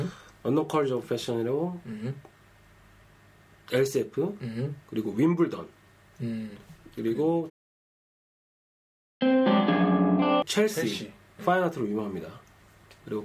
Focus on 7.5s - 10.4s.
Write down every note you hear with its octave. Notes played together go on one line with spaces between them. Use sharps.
C4
F3 F#3 G#3 D4 G4
F#2 F3 A3 D4 G#4
C4 D4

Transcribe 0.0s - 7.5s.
of Fashion이라고 음, LCF 음, 그리고 윔블던 음, 그리고